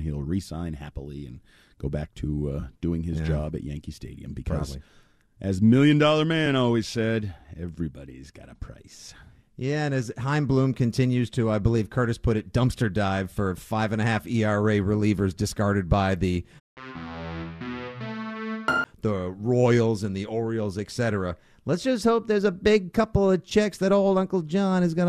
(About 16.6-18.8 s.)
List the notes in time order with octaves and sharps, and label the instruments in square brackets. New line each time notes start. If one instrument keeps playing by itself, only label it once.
[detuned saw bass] C3
E2
B2
A3
[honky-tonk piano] F6